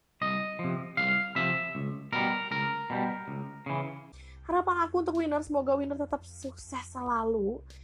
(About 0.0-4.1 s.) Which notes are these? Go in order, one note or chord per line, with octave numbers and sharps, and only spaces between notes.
C2 D#5
F3
C3
C2 F5
C3 F3 E5
C#2
B2 G3 A#4
C#2 A#4
B2 G3
C#2
C#3 E3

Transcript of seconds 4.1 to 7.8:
Harapan aku untuk winner semoga winner tetap sukses selalu.